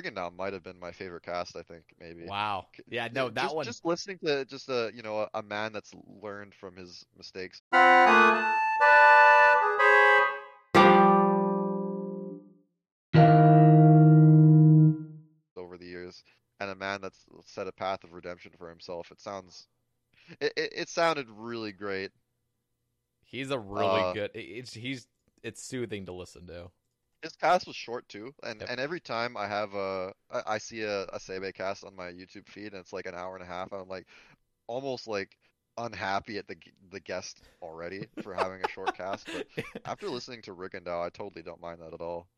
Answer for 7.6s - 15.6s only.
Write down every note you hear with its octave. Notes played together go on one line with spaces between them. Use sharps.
C4 F4 F#5 B5 F6
A3 A#3 F4 G#5 D#6 F#6
A5
B4 D5 A5
G#4
G#4 C5 C#5 G#5 B5
F3 G3 D4
D#3 E4 A#4 D#5 F5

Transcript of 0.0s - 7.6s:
might have been my favorite cast. I think maybe. Wow. Yeah, no, that just, one. Just listening to just a you know a, a man that's learned from his mistakes